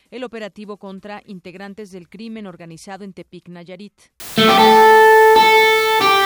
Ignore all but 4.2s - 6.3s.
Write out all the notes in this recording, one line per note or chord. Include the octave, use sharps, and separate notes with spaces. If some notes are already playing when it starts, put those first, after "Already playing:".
A3
G4
A4
A4
G4